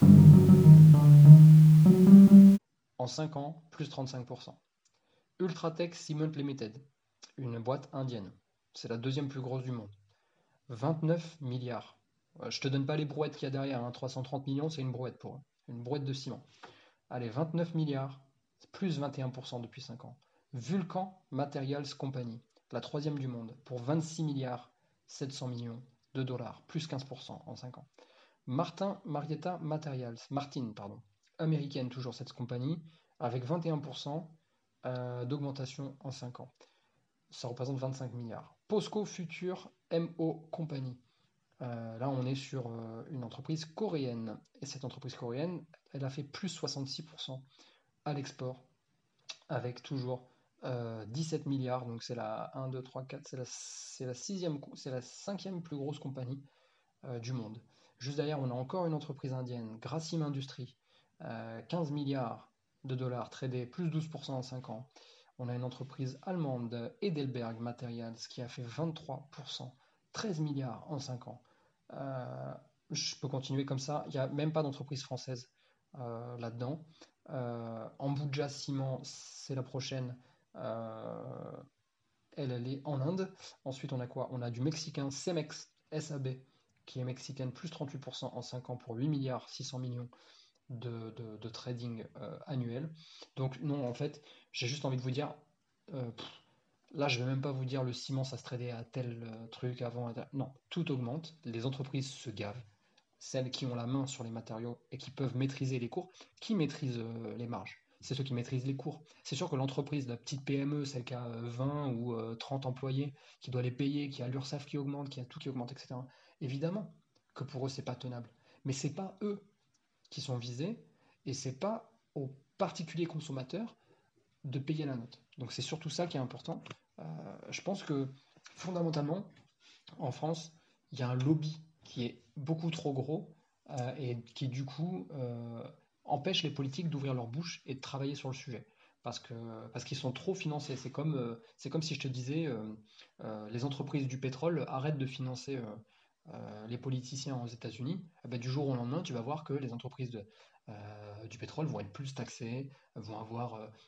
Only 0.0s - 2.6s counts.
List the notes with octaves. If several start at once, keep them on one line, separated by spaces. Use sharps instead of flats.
A1 G2 D3 G3
D#3
F#3
F#3
D#3
D3
D#3
F#3
G3
G3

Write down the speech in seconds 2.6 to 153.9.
en 5 ans, plus 35%. Ultratech Cement Limited, une boîte indienne, c'est la deuxième plus grosse du monde. 29 milliards. Euh, je te donne pas les brouettes qu'il y a derrière, 330 hein, millions, c'est une brouette pour eux une brouette de ciment. Allez, 29 milliards, plus 21% depuis 5 ans. Vulcan Materials Company, la troisième du monde, pour 26 milliards 700 millions de dollars, plus 15% en 5 ans. Martin Marietta Materials, Martin, pardon, américaine toujours cette compagnie, avec 21% euh, d'augmentation en 5 ans. Ça représente 25 milliards. Posco Future MO Company, euh, là, on est sur euh, une entreprise coréenne. Et cette entreprise coréenne, elle a fait plus 66% à l'export, avec toujours 17 euh, milliards. Donc c'est la 1, 2, 3, 4, c'est la, c'est la c'est la cinquième plus grosse compagnie du monde. Juste derrière, on a encore une entreprise indienne, Grassim Industries, 15 milliards de dollars tradés, plus 12% en 5 ans. On a une entreprise allemande, Edelberg Materials, qui a fait 23%, 13 milliards en 5 ans. Euh, je peux continuer comme ça. Il n'y a même pas d'entreprise française euh, là-dedans. Euh, Ambuja Ciment, c'est la prochaine. elle, elle est en Inde. Ensuite, on a quoi? On a du mexicain Cemex SAB, qui est mexicaine, plus 38% en 5 ans pour 8 milliards 600 millions de, trading annuel. Donc non, en fait, j'ai juste envie de vous dire, Là, je ne vais même pas vous dire le ciment, ça se tradait à tel euh, truc avant. Non, tout augmente. Les entreprises se gavent. Celles qui ont la main sur les matériaux et qui peuvent maîtriser les cours, qui maîtrisent euh, les marges c'est ceux qui maîtrisent les cours. C'est sûr que l'entreprise, la petite PME, celle qui a 20 ou 30 employés, qui doit les payer, qui a l'URSSAF qui augmente, qui a tout qui augmente, etc. Évidemment que pour eux, c'est pas tenable. Mais c'est pas eux qui sont visés et c'est pas aux particuliers consommateurs de payer la note. Donc c'est surtout ça qui est important. Euh, je pense que fondamentalement, en France, il y a un lobby qui est beaucoup trop gros euh, et qui du coup euh, empêche les politiques d'ouvrir leur bouche et de travailler sur le sujet. Parce parce qu'ils sont trop financés. C'est comme, c'est comme si je te disais, les entreprises du pétrole arrêtent de financer les politiciens aux États-Unis. Eh ben, du jour au lendemain, tu vas voir que les entreprises euh, du pétrole vont être plus taxés, vont avoir euh,